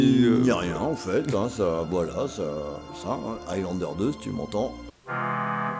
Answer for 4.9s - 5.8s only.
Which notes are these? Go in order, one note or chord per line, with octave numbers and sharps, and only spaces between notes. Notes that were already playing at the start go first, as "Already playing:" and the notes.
C3 E3 G#3 B3 F4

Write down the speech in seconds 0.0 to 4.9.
ni. ni rien en fait, hein, ça, voilà, ça, ça hein, Highlander 2 si tu m'entends,